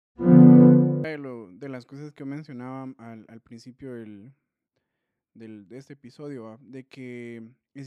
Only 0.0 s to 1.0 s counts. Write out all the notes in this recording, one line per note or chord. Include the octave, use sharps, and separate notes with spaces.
D3 F3 B3